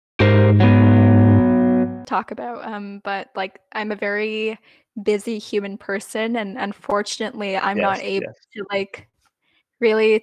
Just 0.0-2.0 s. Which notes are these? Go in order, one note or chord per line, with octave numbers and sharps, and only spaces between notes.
G#2 G4 A#4 C5
F#3 B3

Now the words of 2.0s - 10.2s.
talk about. Um, but like I'm a very busy human person and unfortunately I'm not able yes. to like really